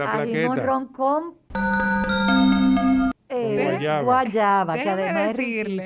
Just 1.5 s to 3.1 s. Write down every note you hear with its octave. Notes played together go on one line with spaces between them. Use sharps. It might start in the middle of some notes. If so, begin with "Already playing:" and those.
G3 F#6
F#6
G3
G3
F6
C4 F6
C4
C4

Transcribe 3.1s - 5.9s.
eh, Con guayaba. guayaba, que además decirle.